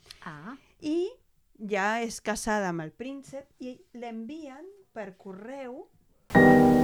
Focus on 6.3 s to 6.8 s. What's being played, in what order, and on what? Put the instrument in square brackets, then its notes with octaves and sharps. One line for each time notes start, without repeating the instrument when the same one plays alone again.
[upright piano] E2 D#3 G3 B3 A#6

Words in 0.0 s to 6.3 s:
Ah, i ja és casada amb el príncep i l'envien per correu